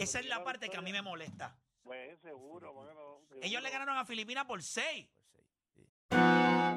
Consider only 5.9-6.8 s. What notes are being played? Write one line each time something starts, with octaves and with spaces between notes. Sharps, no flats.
G#2 F3 B3 F#5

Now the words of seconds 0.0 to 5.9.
Esa es la parte que a mí me molesta. Pues seguro, bueno. Ellos le seguro. ganaron a Filipinas por 6. Pues sí.